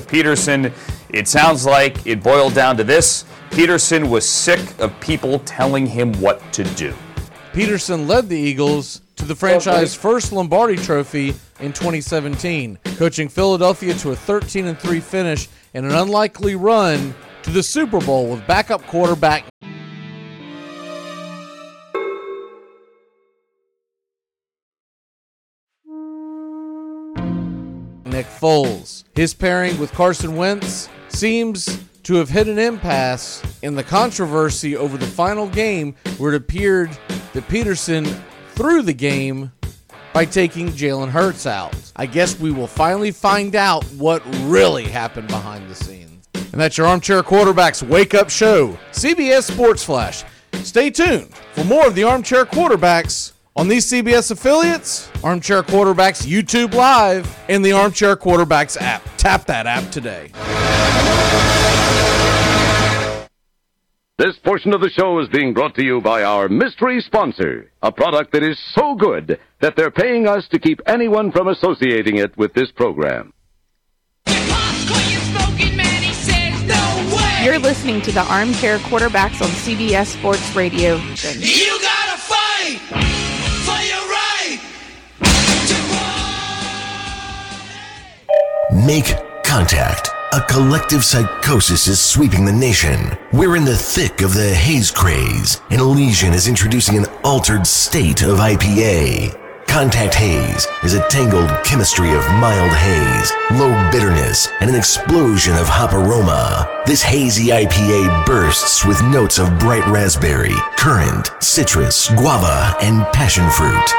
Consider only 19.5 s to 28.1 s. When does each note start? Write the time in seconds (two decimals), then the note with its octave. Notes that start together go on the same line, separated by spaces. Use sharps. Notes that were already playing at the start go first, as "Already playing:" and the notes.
19.63 D#3 G3 A3 E4
20.40 F3 D4 D5 D#5 D#6
21.22 E6
21.95 G4 A#4 E6
25.86 D#4
27.16 A#1 A2 F3 C4